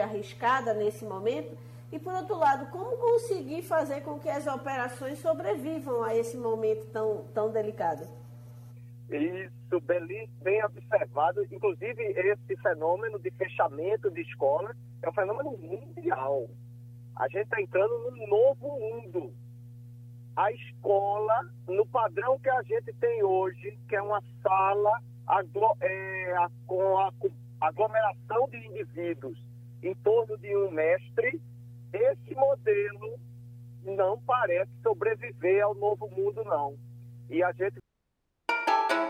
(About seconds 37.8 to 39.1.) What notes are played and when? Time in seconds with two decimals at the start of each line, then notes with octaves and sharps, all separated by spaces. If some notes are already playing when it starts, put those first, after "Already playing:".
38.49 A#4
38.67 G4 A4 G#5
38.89 G#3 C#4 E4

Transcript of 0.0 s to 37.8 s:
arriscada nesse momento, e por outro lado, como conseguir fazer com que as operações sobrevivam a esse momento tão, tão delicado? Isso, bem, bem observado. Inclusive, esse fenômeno de fechamento de escolas é um fenômeno mundial. A gente está entrando num novo mundo a escola no padrão que a gente tem hoje, que é uma sala aglo é, a, com a aglomeração de indivíduos em torno de um mestre, esse modelo não parece sobreviver ao novo mundo, não. E a gente